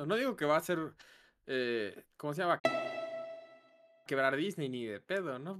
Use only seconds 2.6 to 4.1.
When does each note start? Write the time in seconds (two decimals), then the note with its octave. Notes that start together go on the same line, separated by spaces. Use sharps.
2.65 E5